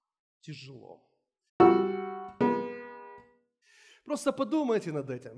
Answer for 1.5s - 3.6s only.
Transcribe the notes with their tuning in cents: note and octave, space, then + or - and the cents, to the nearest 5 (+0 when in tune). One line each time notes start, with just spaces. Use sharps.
G3 +0 F#4 +0 E6 +0
G#3 -35 B3 -35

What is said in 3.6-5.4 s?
Просто подумайте над этим.